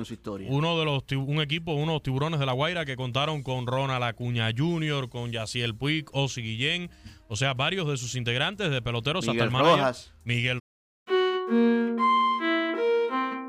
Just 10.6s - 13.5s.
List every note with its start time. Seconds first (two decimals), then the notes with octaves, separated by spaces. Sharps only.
11.08 F#4
11.48 A#3
11.99 C6
12.41 E4
12.75 A#4
13.10 C4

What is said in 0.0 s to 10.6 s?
su historia. Uno de los un equipo, unos tiburones de la Guaira que contaron con Ronald Acuña Jr., con Yaciel Puig, Osi Guillén, o sea, varios de sus integrantes de peloteros Miguel hasta el Rojas. Miguel